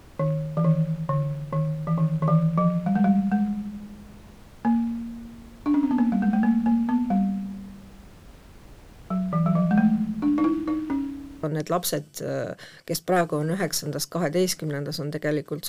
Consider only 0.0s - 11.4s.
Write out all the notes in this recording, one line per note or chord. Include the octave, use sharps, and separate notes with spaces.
D#3
E3
D#3
D3
D#3
E3
D#3
D#3
E3
F3
G3
G#3
G3
G#3
A#3
D4
C#4
C4
B3
A#3
G3
G#3
A3
A#3
A#3
B3
G3
F#3
E3
F#3
F3
G#3
A3
D4
D#4
E4
D#4
C#4